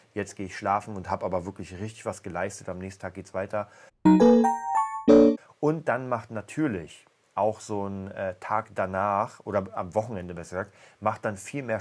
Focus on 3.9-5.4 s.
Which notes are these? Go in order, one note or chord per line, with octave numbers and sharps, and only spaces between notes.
F#3 D#4 A#5
A#3 A4 B4 G#5
G5 A#5
A5 C#6
A#3 D4 A4 C#5 D5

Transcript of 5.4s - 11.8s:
Und dann macht natürlich auch so ein äh, Tag danach oder am Wochenende besser gesagt, macht dann viel mehr